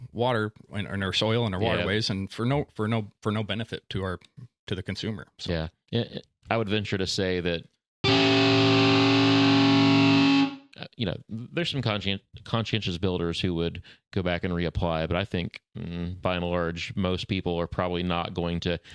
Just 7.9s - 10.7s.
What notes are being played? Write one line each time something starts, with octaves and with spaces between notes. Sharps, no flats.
C#4 G4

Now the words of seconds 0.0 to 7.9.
water and, and our soil and our Yeah. waterways and for no for no for no benefit to our to the consumer so Yeah. Yeah, I would venture to say that